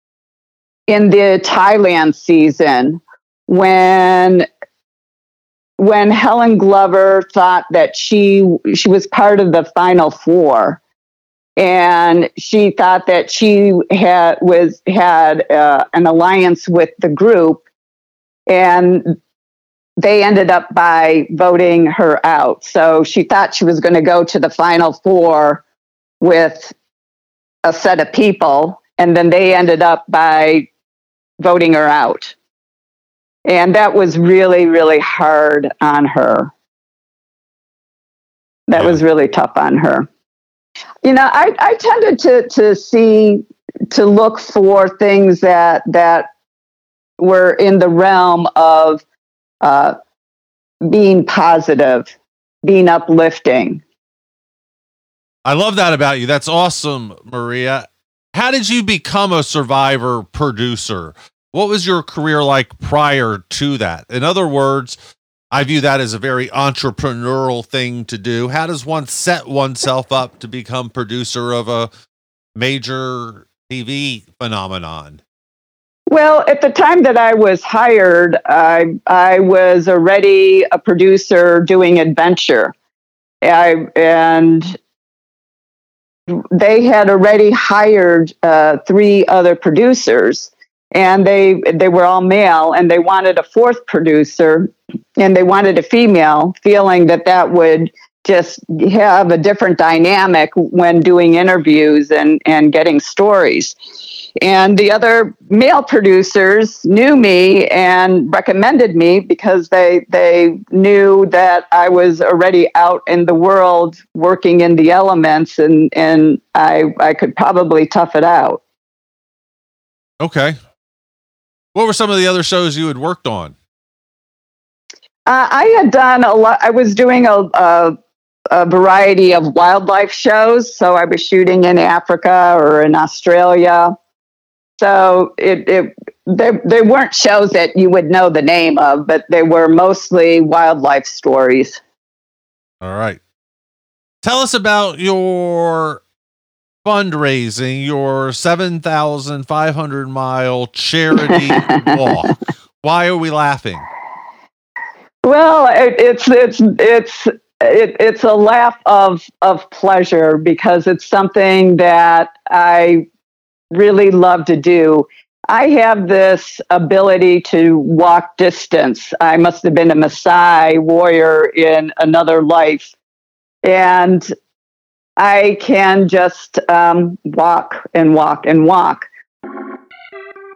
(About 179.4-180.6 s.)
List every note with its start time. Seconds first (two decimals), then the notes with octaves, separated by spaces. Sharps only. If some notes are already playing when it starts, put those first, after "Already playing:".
179.43 A3 C4 C#4 F4 F#4
179.91 F5 F#5
180.12 G4 E5
180.36 G4